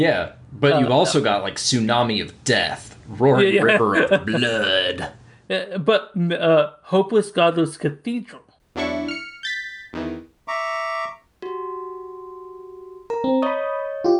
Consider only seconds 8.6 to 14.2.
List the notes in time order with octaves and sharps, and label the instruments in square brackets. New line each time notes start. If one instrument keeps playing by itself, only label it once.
[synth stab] E2 F#3 D4 E4 C#6
F6 C#7
G6 A6 B6
E2 D#3 E3
[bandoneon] E5 A#5 C#6 D6
[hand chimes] F#4 G4
[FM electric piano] A#4 [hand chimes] A#5
[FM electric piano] C4
[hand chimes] C#5 D#5 C#6 [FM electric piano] B5 D#6
[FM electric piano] F4 G4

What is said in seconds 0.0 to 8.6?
Yeah, but you've Uh, also got like tsunami of death, roaring Yeah, yeah. river of blood. Uh, but uh, hopeless, godless cathedral.